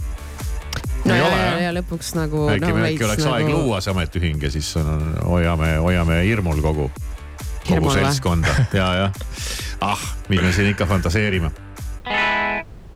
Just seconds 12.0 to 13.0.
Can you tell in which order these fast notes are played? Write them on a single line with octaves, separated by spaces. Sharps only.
B3 G#3 A4 B4 E4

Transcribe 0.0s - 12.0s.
no ja, ja, ja lõpuks nagu. äkki no,, äkki oleks nagu... aeg luua see ametiühing ja siis on, hoiame, hoiame hirmul kogu, kogu seltskonda ja, jah. ah, mis me siin ikka fantaseerime Äh,